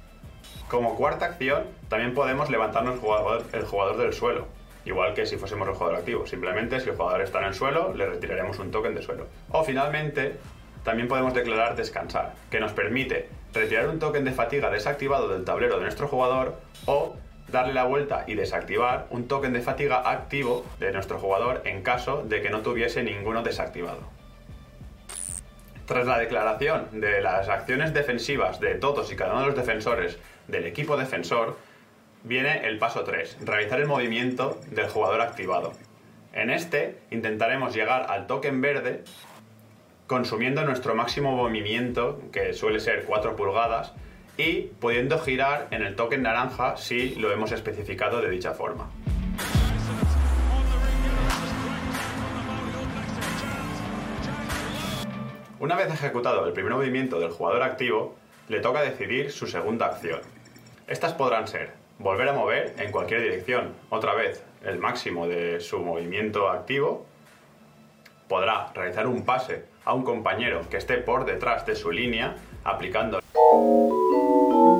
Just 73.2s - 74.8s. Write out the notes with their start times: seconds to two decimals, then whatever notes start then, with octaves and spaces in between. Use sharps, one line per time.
73.35 A#4 B4 D#5 F#5 G#5 A5
73.48 A#3 D#4 G#4 C5 C#5 F5
73.89 F#4 A4 B5
74.10 C#4 D4 F#4 B4 D#5 A5
74.50 B3 E4 A#4 C#5 G#5 A5
74.64 F#3 F4